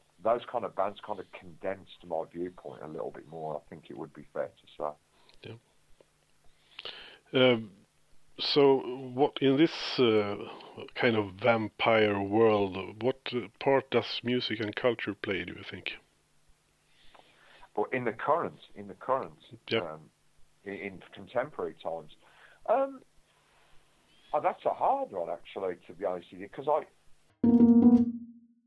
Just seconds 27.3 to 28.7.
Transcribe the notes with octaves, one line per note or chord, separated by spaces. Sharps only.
A#3
B3
A#3
B3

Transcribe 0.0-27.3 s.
those kind of bands kind of condensed my viewpoint a little bit more. I think it would be fair to say. Yeah. Um, so, what in this uh, kind of vampire world, what part does music and culture play? Do you think? Well, in the current, in the current, um, in, in contemporary times, um, oh, that's a hard one actually, to be honest with you, because I,